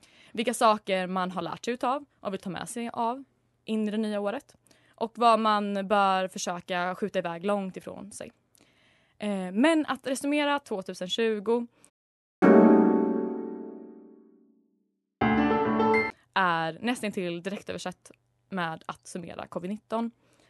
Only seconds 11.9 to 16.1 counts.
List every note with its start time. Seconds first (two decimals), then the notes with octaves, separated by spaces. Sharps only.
12.42 G3 A3 A#3 C#4 D#4 F#4
15.21 D2
15.37 D4
15.50 A4
15.65 A2
15.79 A4
15.94 C7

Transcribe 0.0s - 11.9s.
Vilka saker man har lärt sig utav och vill ta med sig av in i det nya året och vad man bör försöka skjuta iväg långt ifrån sig. Eh, men att resumera 2020